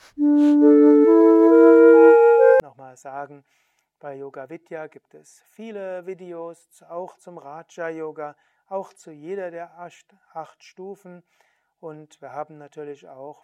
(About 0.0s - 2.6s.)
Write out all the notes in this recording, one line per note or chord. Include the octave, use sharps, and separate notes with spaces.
D4
A4
E4
A#4
G#5
C5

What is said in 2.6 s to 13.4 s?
nochmal sagen, bei Yoga Vidya gibt es viele Videos, auch zum Raja Yoga, auch zu jeder der acht Stufen und wir haben natürlich auch